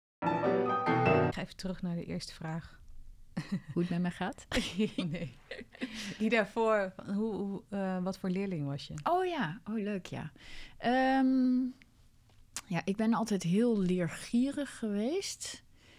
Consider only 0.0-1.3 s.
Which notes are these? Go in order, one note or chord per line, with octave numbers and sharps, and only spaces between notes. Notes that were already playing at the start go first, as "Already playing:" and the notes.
A#1 E3 A5
F#3 G3 B3 D5
G5 D#6
B2 E3 F#4 A4 G5 C7
G2 B2 D#3 F#3 E5 E7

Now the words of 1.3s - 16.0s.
ga even terug naar de eerste vraag. Hoe het met mij gaat? nee. Die daarvoor, hoe, hoe, uh, wat voor leerling was je? Oh ja, oh leuk ja. Um, ja, ik ben altijd heel leergierig geweest.